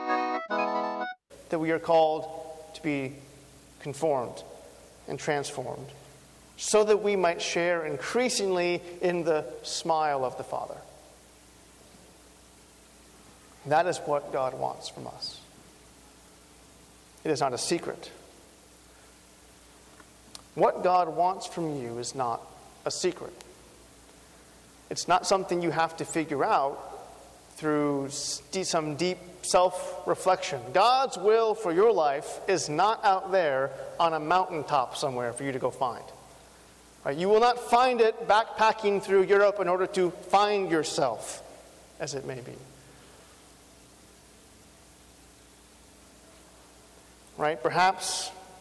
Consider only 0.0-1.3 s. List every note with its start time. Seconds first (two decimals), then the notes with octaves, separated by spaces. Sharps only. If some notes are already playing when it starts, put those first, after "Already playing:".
Already playing: B3 D#4 F#4
0.09 C#5
0.17 D#5
0.34 E5
0.49 G#3 B3 E4 F#5
0.58 G#5
0.67 A5
0.74 B5
0.83 A5
1.00 F#5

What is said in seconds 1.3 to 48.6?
that we are called to be conformed and transformed, so that we might share increasingly in the smile of the Father. That is what God wants from us. It is not a secret. What God wants from you is not a secret. It's not something you have to figure out through some deep self reflection. God's will for your life is not out there on a mountaintop somewhere for you to go find. You will not find it backpacking through Europe in order to find yourself, as it may be. Right? Perhaps